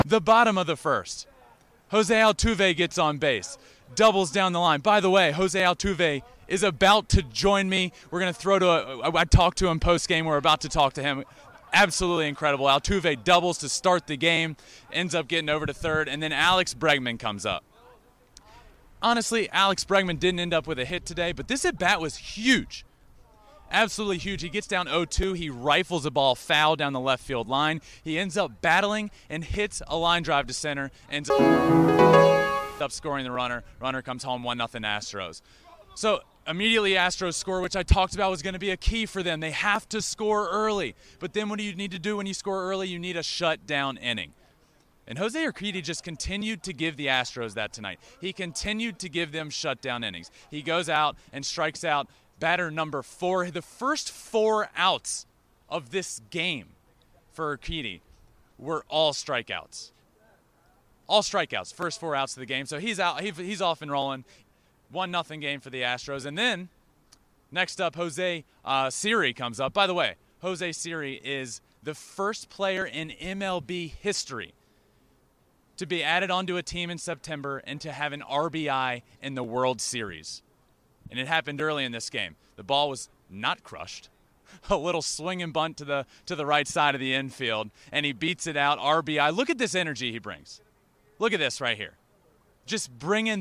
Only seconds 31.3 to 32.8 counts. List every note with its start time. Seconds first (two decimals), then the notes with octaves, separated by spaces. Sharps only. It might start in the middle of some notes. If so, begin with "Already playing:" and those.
Already playing: G#4 C#5
31.38 C#3 E3 B3 E4
31.53 E2
31.68 C#3 E3
31.83 E2
31.88 G#4
31.98 E3 G#3 E4 F#4 B4
32.13 G#4 C#5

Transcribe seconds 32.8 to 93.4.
up scoring the runner. Runner comes home 1 0 Astros. So immediately Astros score, which I talked about was going to be a key for them. They have to score early. But then what do you need to do when you score early? You need a shutdown inning. And Jose Urquidy just continued to give the Astros that tonight. He continued to give them shutdown innings. He goes out and strikes out batter number four. The first four outs of this game for Urquidy were all strikeouts. All strikeouts, first four outs of the game. So he's out. he's off and rolling. One nothing game for the Astros. And then next up, Jose uh, Siri comes up. By the way, Jose Siri is the first player in MLB history to be added onto a team in September and to have an RBI in the World Series. And it happened early in this game. The ball was not crushed. A little swing and bunt to the to the right side of the infield, and he beats it out. RBI. Look at this energy he brings. Look at this right here. Just bringing